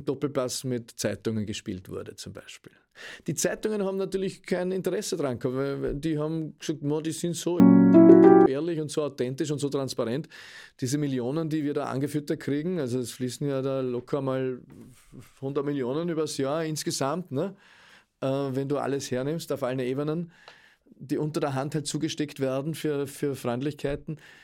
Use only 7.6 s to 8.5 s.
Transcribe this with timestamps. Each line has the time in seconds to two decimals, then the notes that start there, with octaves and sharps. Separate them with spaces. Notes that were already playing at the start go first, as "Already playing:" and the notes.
Already playing: A#2 F#3 C#4
7.94 E4
8.09 F#4
8.24 G4